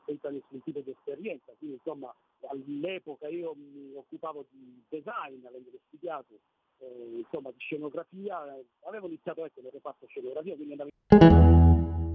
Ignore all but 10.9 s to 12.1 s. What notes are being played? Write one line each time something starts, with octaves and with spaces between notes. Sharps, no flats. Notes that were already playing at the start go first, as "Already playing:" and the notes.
G#3
E3
E2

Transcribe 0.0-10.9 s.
senza nessun tipo di esperienza. Quindi insomma all'epoca io mi occupavo di design, avendo studiato eh, insomma, di scenografia, eh, avevo iniziato ecco, nel reparto scenografia, quindi andavo